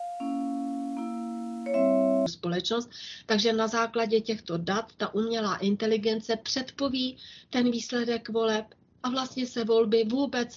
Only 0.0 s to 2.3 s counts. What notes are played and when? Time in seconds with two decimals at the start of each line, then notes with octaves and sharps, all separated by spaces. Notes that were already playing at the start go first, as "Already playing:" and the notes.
Already playing: F5
0.20 A#3 C#4 E4
0.97 A#3 E4
1.66 C#5
1.74 G3 C4 E4 E5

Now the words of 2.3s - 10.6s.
společnost. Takže na základě těchto dat ta umělá inteligence předpoví ten výsledek voleb a vlastně se volby vůbec